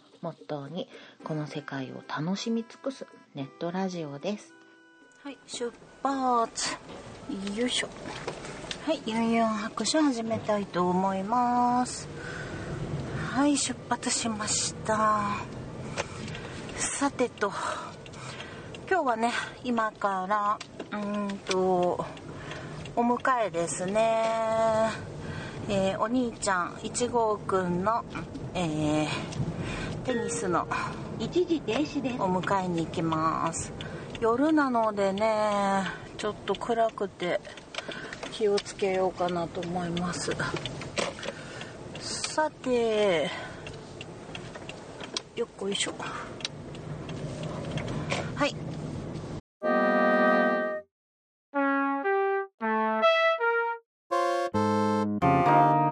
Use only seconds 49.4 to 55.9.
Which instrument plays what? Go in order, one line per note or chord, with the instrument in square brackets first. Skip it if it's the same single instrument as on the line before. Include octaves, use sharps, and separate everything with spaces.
[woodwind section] F2 G3 A#3 B3 G4 D#5
[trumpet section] C#4
G4
A3
E5
A#4
[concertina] F4 C5 C#5
[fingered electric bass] G#2 [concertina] A4 C5
[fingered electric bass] F2 C#3 [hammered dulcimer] F3 [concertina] G4
[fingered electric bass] D3 [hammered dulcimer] A#3 D#4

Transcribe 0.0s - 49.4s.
モットーにこの世界を楽しみ尽くすネットラジオです。はい、出発。よいしょ。はい、ユンユン白書始めたいと思います。はい、出発しました。さてと、今日はね、今から、うーんと、お迎えですね。えーお兄ちゃん、1号くんの、えーテニスの一時停止です。お迎えに行きます夜なのでねちょっと暗くて気をつけようかなと思います。さてよっこいしょ。はい。